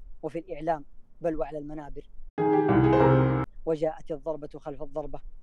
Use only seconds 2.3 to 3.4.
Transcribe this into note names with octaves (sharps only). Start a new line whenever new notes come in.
D#3 G#4
G4
C2
G#4
C5
C3 A#4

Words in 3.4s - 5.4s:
وجاءت الضربة خلف الضربة